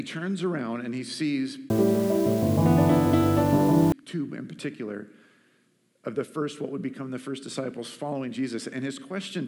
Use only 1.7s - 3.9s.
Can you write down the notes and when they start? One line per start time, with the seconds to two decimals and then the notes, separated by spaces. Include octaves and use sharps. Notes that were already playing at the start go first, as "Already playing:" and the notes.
Already playing: A2 G4
1.78 G3
1.94 G3
2.10 E4
2.25 A2
2.41 G1
2.57 E3
2.66 B3
2.73 G1 D4
2.89 G1 E4
3.04 G1
3.13 E4
3.21 G1
3.37 G1 D4
3.53 G2
3.69 E3